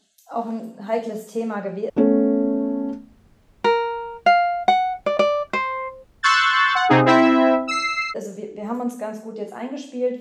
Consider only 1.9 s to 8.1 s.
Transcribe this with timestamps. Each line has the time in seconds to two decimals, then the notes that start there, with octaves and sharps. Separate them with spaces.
1.96 A3 B3 C#4 A4
3.64 A#4
4.26 F5
4.68 F#5
5.06 D5
5.19 D5
5.53 C5
6.23 C6 C#6 E6 F#6 G6 A6
6.75 F#5
6.89 C3 C4 D#4 G#4
7.06 C4 E4 E5
7.67 E6 C7